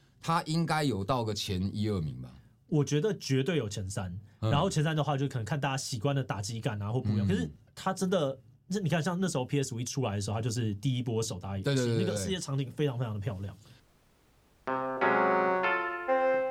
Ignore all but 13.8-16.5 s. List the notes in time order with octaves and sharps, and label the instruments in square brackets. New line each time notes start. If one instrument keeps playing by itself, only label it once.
[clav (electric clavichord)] C3
[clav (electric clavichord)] C3 G#3 C#4 [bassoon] F#3
[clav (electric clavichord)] F4 A4
[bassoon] C4